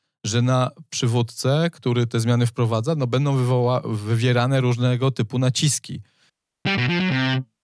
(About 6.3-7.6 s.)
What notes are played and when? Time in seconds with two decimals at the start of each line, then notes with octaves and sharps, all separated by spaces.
6.66 G3
6.78 B2
6.89 F3
7.00 F#3
7.11 C3